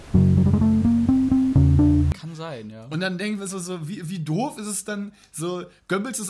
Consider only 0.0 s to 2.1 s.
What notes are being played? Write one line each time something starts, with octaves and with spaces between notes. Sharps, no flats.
F#2 C#3 F#3
F#3
G3
G#3
A3
A#3
C4
C4
E2 C#3 C#4
D4